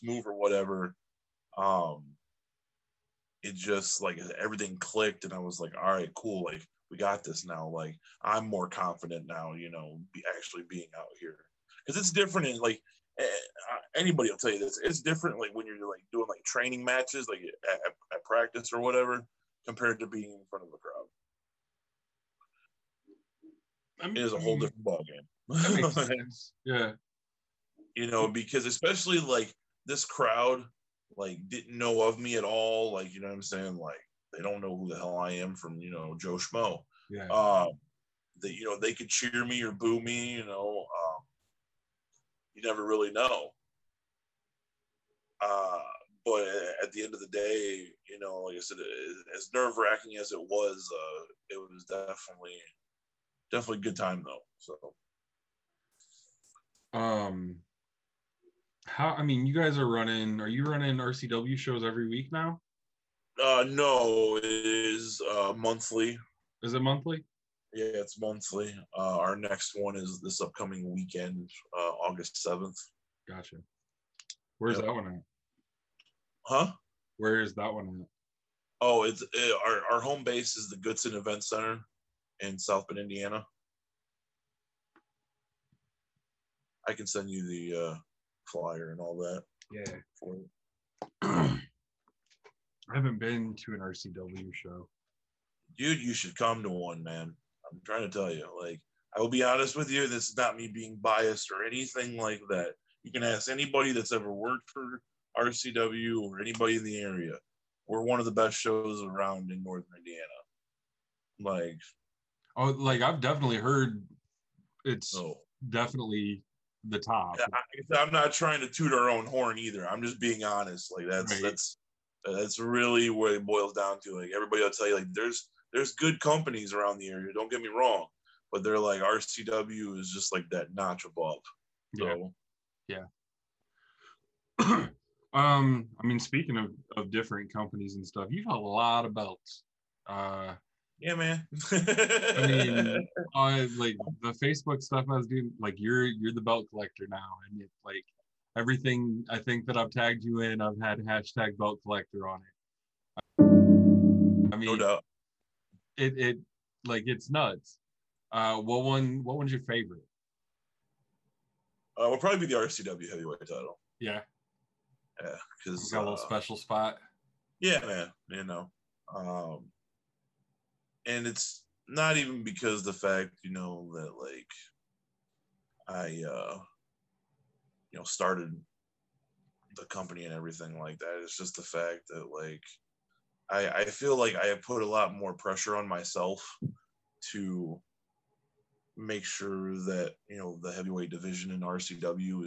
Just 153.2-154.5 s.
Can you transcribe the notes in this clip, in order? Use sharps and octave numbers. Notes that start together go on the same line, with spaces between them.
G2 F3 G#3 C4 D4 D#4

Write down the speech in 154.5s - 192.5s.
I mean, no doubt. it it like it's nuts. Uh, what one? What one's your favorite? Uh, will probably be the RCW heavyweight title. Yeah, Yeah, because got a little special spot. Yeah, man. You know, um, and it's not even because the fact, you know, that like I, uh, you know, started the company and everything like that. It's just the fact that like I, I feel like I have put a lot more pressure on myself to make sure that you know the heavyweight division in RCW